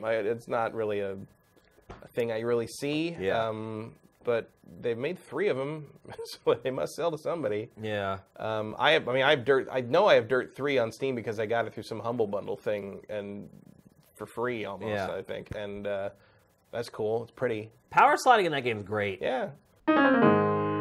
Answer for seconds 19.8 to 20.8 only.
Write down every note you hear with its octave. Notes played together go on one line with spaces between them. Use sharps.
D#4
C#4
C4
A#3
G#2 D#3 G#3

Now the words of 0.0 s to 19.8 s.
I, it's not really a, a thing I really see. Yeah. Um, but they've made three of them, so they must sell to somebody. Yeah. Um, I have, I mean, I have dirt. I know I have dirt three on Steam because I got it through some humble bundle thing and for free almost. Yeah. I think, and uh, that's cool. It's pretty. Power sliding in that game is great. Yeah.